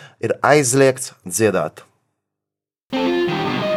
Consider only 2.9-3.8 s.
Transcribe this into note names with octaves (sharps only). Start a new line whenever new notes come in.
C4 A4
F4
D#3 G3
G2 B2
B1 D#5